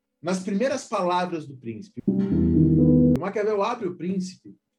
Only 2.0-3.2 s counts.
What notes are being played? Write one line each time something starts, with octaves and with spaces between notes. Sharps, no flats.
G3
E2
D#3
B3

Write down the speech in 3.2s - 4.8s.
O Maquiavel abre o príncipe